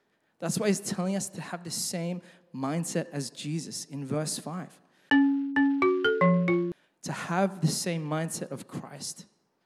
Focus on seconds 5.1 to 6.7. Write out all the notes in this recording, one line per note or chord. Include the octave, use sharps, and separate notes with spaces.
C#4
C#4
F#4
A4
F3
F4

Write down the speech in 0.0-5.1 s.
That's why he's telling us to have the same mindset as Jesus in verse 5.